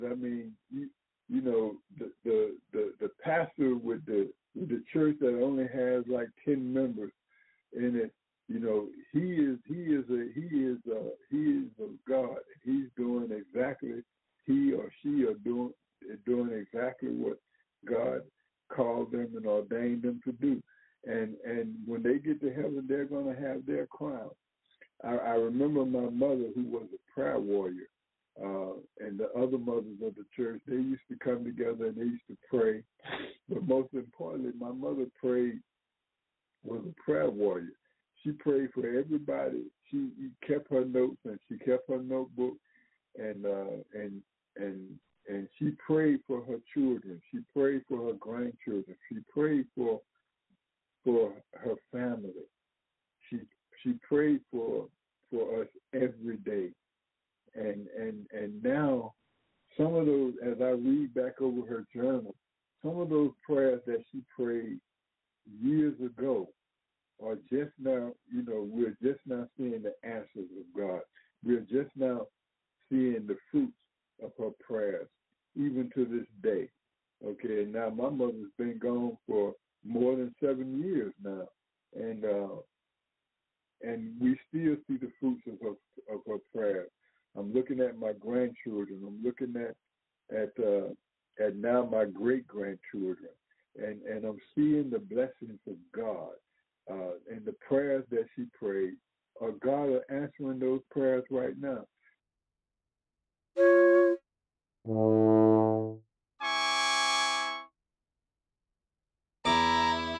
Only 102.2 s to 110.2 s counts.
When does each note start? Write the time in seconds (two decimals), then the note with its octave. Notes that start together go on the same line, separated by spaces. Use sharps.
103.57 F4 C#5
104.88 A2
106.42 C4 E4 G#5 C#6 D6
109.45 E2 E4 A#5 D6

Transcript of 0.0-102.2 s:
I mean, you you know the the the, the pastor with the with the church that only has like ten members in it you know, he is he is a he is a he is of God. He's doing exactly he or she are doing doing exactly what God called them and ordained them to do. And and when they get to heaven, they're going to have their crown. I, I remember my mother, who was a prayer warrior, uh, and the other mothers of the church. They used to come together and they used to pray. But most importantly, my mother prayed was a prayer warrior she prayed for everybody. She kept her notes and she kept her notebook, and uh, and and and she prayed for her children. She prayed for her grandchildren. She prayed for for her family. She she prayed for for us every day, and and and now some of those, as I read back over her journal, some of those prayers that she prayed years ago are just now, you know, we're just now seeing the answers of God. We're just now seeing the fruits of her prayers, even to this day. Okay, now my mother's been gone for more than seven years now, and uh, and we still see the fruits of her of her prayers. I'm looking at my grandchildren. I'm looking at at uh, at now my great grandchildren, and and I'm seeing the blessings of God uh, and the prayers that she prayed, uh, God are answering those prayers right now.